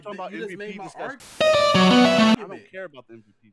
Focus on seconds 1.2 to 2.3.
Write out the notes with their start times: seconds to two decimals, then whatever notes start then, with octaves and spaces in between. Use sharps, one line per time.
1.41 D#5
1.55 D5
1.75 F#3
1.91 B3
2.05 E5
2.18 A3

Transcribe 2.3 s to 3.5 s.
I don't care about the MVP.